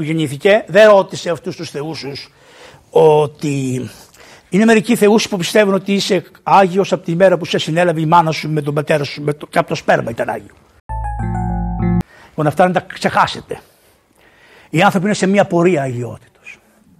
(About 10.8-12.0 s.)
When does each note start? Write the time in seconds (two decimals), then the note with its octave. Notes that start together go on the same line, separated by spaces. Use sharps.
10.89 A1 A5
11.04 G#5
11.19 A2 F3 G5
11.35 F#5
11.49 A1
11.79 A2 F3